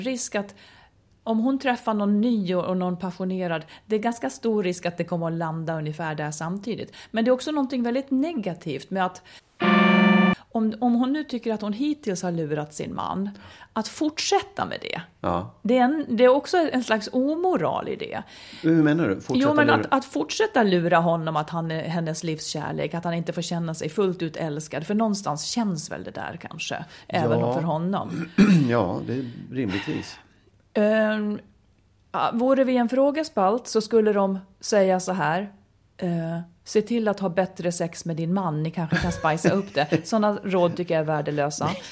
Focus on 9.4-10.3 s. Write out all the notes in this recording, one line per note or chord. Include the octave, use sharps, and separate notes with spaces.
F#3 G#3 F4 D5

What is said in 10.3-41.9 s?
om, om hon nu tycker att hon hittills har lurat sin man, att fortsätta med det. Ja. Det är, en, det är också en slags omoral i det. Hur menar du? Fortsätta jo, men att, att fortsätta lura honom att han är hennes livskärlek, att han inte får känna sig fullt ut älskad. För någonstans känns väl det där kanske, även Ja. för honom. Ja, det är rimligtvis. Um, vore vi en frågespalt så skulle de säga så här. eh, se till att ha bättre sex med din man, ni kanske kan spicea upp det. Sådana råd tycker jag är värdelösa.